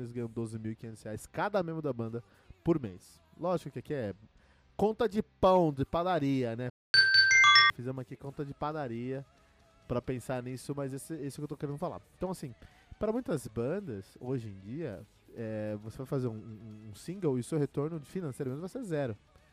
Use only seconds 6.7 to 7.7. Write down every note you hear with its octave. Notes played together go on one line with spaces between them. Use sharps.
G6
G6
C7
D6
A#6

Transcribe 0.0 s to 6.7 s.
eles ganham 12.500 reais cada membro da banda por mês. Lógico que aqui é conta de pão, de padaria, né?